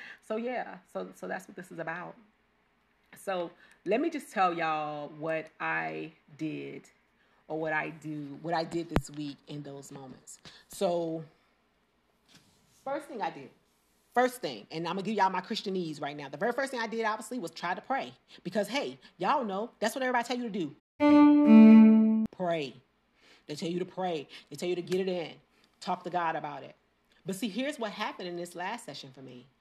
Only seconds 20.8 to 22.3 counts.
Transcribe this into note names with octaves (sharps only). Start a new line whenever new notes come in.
D4
A3